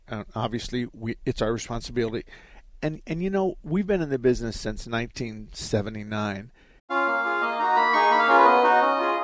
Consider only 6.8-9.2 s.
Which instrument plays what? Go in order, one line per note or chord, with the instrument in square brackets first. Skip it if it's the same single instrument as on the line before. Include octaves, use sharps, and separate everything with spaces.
[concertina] C#4 F4 F5
A#3
F4 G#4
A#3 D#5
D#4 F#4 A#5
A#3 B5
D#4 G#4 C#6
A#3 B5
F5
C#4 F4 G#4 A#4
B4
B3 D#5
D#4 F#4
C#4
F4 G#4